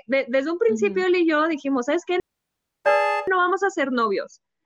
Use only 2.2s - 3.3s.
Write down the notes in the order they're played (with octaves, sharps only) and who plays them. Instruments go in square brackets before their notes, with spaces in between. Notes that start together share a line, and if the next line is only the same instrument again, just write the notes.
[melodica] G#4 A5 [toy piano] B4 D5